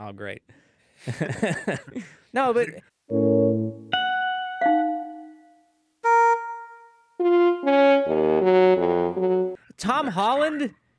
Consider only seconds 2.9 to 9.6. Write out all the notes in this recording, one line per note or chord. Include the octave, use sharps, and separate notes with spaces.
A2 C#4 A#4 C#5
F#5
D#4 F5
A#4
F4
C#4
D#2
F#3
F2
F#3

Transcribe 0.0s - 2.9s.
Oh, great. no, but